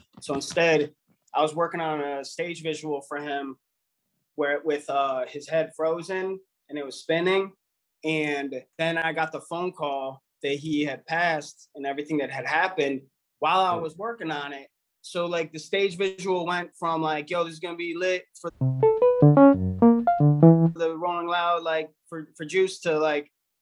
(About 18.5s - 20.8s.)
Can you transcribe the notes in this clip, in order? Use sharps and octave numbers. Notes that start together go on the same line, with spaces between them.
C3
A4
B4
D3
C#4
F#2
A#3
F5
D3
E3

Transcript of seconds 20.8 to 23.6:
the Rolling Loud, like for for Juice to like,